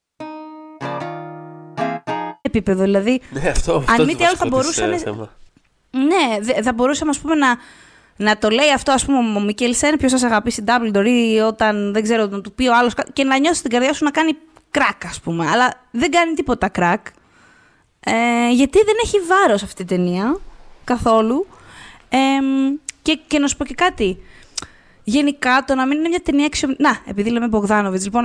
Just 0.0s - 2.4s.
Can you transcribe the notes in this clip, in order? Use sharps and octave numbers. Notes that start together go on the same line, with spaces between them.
D#4
C#3 F3 A#3 D5
D#3 F4
E3 A#3 C4 G#4 E5 F5
F3 D#4 G#4 A#5